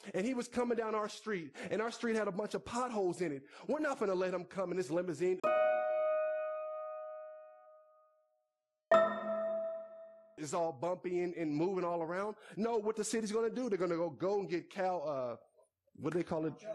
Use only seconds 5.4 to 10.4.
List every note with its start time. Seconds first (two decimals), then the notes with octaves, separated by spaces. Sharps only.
5.44 D#5 F#5
8.92 E5 E6